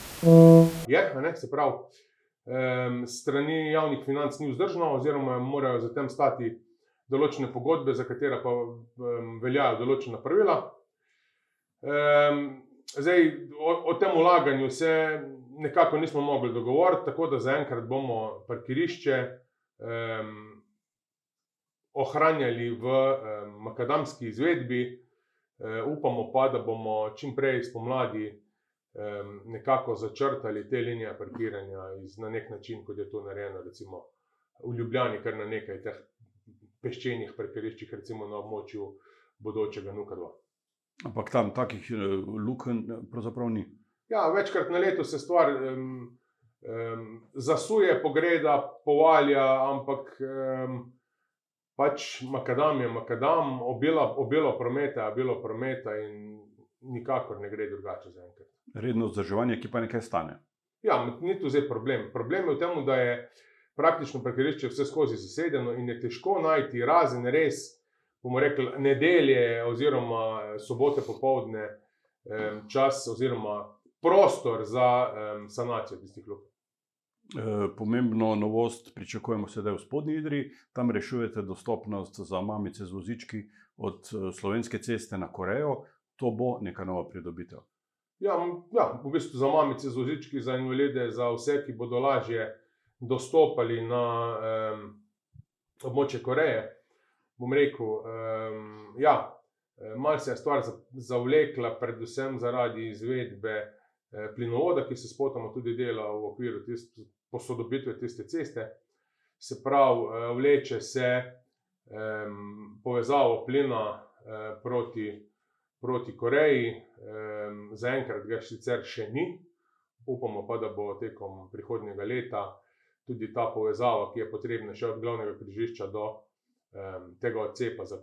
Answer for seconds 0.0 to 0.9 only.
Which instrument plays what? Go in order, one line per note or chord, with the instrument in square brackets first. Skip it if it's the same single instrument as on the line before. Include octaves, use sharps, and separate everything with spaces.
[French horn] E3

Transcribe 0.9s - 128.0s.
je, ne, se pravi, um, strani javnih financ ni vzdržno, oziroma morajo za tem stati določene pogodbe, za katera pa um, veljajo določena pravila. Um, zdaj, o, o tem ulaganju se nekako nismo mogli dogovoriti, tako da zaenkrat bomo parkirišče um, ohranjali v um, makadamski izvedbi. Eh, upamo pa, da bomo čim prej spomladi nekako začrtali te linije parkiranja na nek način, kot je to narejeno, recimo v Ljubljani, kar na nekaj teh peščenih parkiriščih, recimo na območju bodočega NUK2. Ampak tam takih eh, lukenj eh, pravzaprav ni. Ja, večkrat na leto se stvar um, um, zasuje, pogreda, povalja, ampak um, pač makadam je makadam, obelo, obelo prometa je obelo prometa in nikakor ne gre drugače za enkrat. Redno vzdrževanje, ki pa nekaj stane. Ja, ni tu zdaj problem. Problem je v tem, da je praktično parkirišče vse skozi zasedeno in je težko najti razen res, bomo rekli, nedelje oziroma sobote popovdne čas oziroma prostor za sanacijo tistih lukenj. Eh, pomembno novost pričakujemo sedaj v spodnji Idri, tam rešujete dostopnost za mamice z vozički od eh, slovenske ceste na Korejo. To bo neka nova pridobitev. Ja, ja, v bistvu za mamice z vozički, za invalide, za vse, ki bodo lažje dostopali na um, območje Koreje. Bom rekel, um, ja, malo se je stvar zavlekla, predvsem zaradi izvedbe eh, plinovoda, ki se spotoma tudi dela v okviru tistih posodobitve tiste ceste, se pravi, eh, vleče se um, povezavo plina uh, proti proti Koreji. Zaenkrat ga sicer še ni, upamo pa, da bo tekom prihodnjega leta tudi ta povezava, ki je potrebna še od glavnega križišča do tega odcepa za